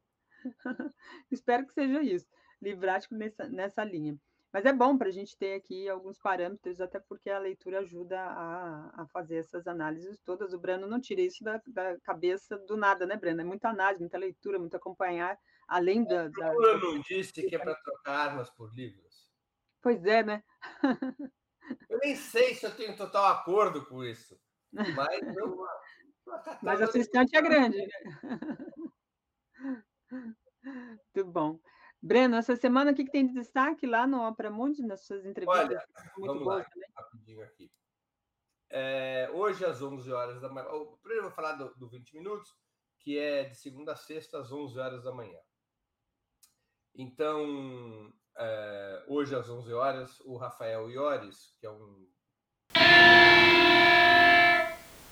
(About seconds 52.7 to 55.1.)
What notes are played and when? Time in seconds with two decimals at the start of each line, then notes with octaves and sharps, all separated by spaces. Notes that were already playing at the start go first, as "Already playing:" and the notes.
52.76 E4 F4